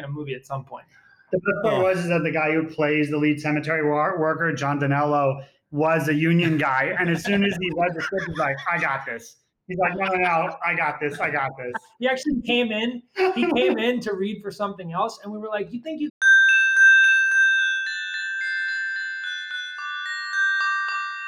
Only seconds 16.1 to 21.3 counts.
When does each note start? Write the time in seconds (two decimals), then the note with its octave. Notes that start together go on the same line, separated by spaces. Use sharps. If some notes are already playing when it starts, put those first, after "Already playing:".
16.22 G6
16.49 E7
16.77 G6
17.04 E7
17.31 G6
17.59 F#6
17.86 A6
18.14 A6
18.41 C7
18.68 A6
18.96 A6
19.24 F#6
19.51 F#6
19.78 D6
20.06 A#6
20.33 G6
20.61 D6
20.88 D6